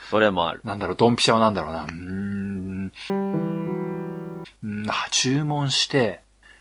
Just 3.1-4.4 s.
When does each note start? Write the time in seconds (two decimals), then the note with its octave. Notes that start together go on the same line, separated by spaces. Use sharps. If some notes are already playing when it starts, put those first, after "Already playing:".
Already playing: G3
3.34 E3
3.67 F#3